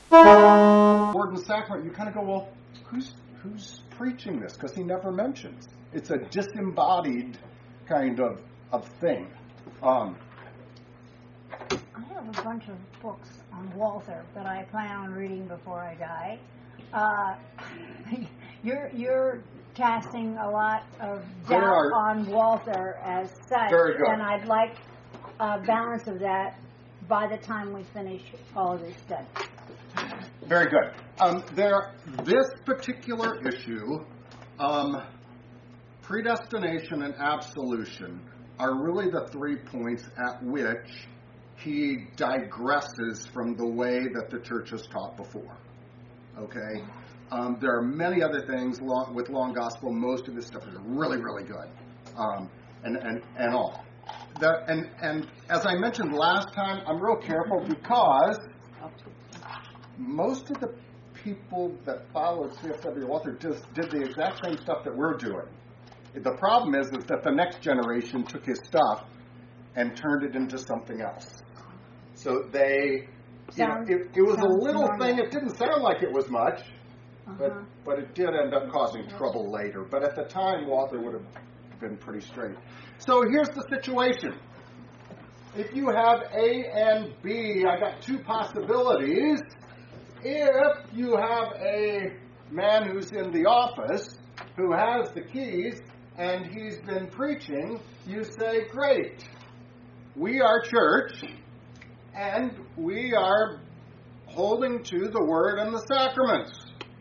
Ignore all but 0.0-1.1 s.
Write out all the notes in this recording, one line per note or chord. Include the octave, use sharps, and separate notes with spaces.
E4
G#3
G#3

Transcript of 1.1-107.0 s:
word and sacrament, you kind of go, well, who's who's preaching this? Because he never mentions. It's a disembodied kind of of thing. Um, I have a bunch of books on Walther that I plan on reading before I die. Uh, you're you're casting a lot of doubt are- on Walther as such, Very good. and I'd like a balance of that by the time we finish all of this study. Very good. Um, there, this particular issue, um, predestination and absolution, are really the three points at which he digresses from the way that the church has taught before. Okay, um, there are many other things long, with long gospel. Most of this stuff is really, really good, um, and and and all. The, and and as I mentioned last time, I'm real careful because most of the people that followed CFW Walther just did the exact same stuff that we're doing. The problem is, is that the next generation took his stuff and turned it into something else. So they, you know, it, it was a little thing. It didn't sound like it was much, but Uh-huh. but it did end up causing trouble later. But at the time, Walther would have been pretty straight. So here's the situation. If you have A and B, I got two possibilities. If you have a man who's in the office who has the keys and he's been preaching, you say, Great, we are church and we are holding to the word and the sacraments.